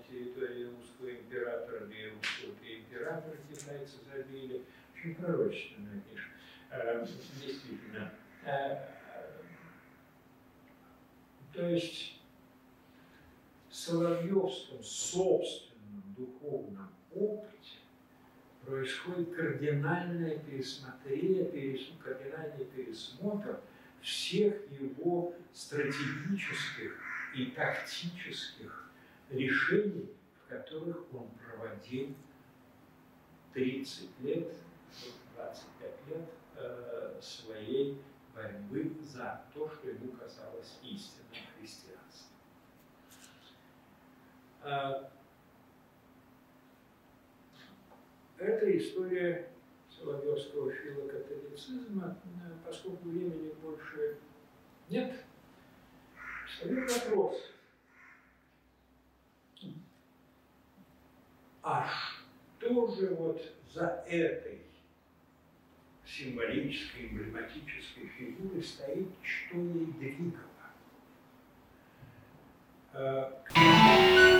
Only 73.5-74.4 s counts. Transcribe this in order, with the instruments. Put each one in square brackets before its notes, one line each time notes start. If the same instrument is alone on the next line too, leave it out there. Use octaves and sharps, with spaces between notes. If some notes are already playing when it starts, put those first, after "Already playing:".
[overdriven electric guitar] C#2 E3 [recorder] B5
[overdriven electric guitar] A3 A4
[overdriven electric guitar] F#4 E5 [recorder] G5
[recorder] F#6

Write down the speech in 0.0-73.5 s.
на территории русского императора, где русского императора китайцы забили. Очень пророчественная книжка. Э, действительно. Э, то есть в Соловьевском собственном духовном опыте происходит кардинальное пересмотрение, перес, кардинальный пересмотр всех его стратегических и тактических решений, в которых он проводил 30 лет, 25 лет э, своей борьбы за то, что ему казалось истинным христианством. Э, это история Соловьевского филокатолицизма, э, поскольку времени больше нет, встает вопрос, а что же вот за этой символической, эмблематической фигурой стоит, что ей двигало? Э, к